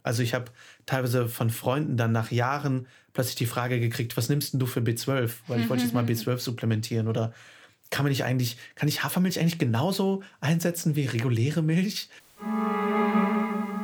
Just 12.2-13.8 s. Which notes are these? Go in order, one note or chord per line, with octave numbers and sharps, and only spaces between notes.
G3 A3 G#4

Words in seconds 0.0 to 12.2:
Also ich habe teilweise von Freunden dann nach Jahren plötzlich die Frage gekriegt, was nimmst denn du für B12? Weil ich wollte jetzt mal B12 supplementieren oder kann man nicht eigentlich, kann ich Hafermilch eigentlich genauso einsetzen wie reguläre Milch?